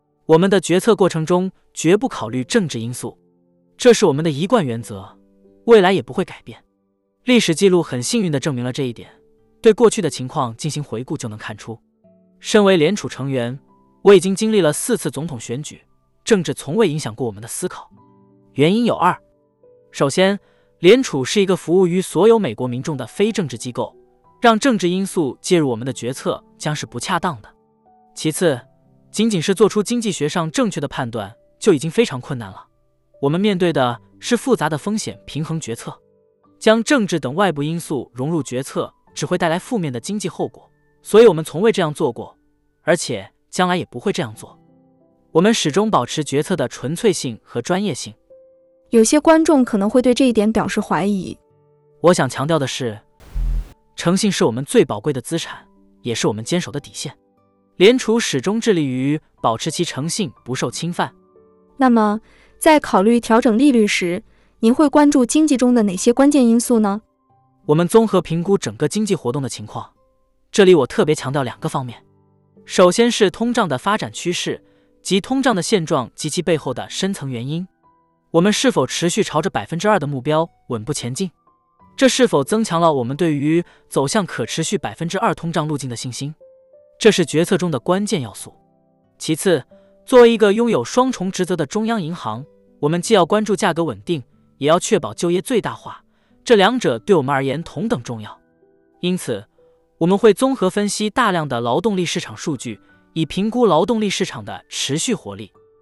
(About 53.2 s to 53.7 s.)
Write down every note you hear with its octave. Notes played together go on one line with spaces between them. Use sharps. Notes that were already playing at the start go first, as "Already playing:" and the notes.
E1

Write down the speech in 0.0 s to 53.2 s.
我们的决策过程中绝不考虑政治因素，这是我们的一贯原则，未来也不会改变。历史记录很幸运地证明了这一点。对过去的情况进行回顾就能看出。身为联储成员，我已经经历了四次总统选举，政治从未影响过我们的思考。原因有二：首先，联储是一个服务于所有美国民众的非政治机构，让政治因素介入我们的决策将是不恰当的；其次，仅仅是做出经济学上正确的判断就已经非常困难了，我们面对的是复杂的风险平衡决策，将政治等外部因素融入决策只会带来负面的经济后果。所以，我们从未这样做过，而且将来也不会这样做。我们始终保持决策的纯粹性和专业性。有些观众可能会对这一点表示怀疑。我想强调的是，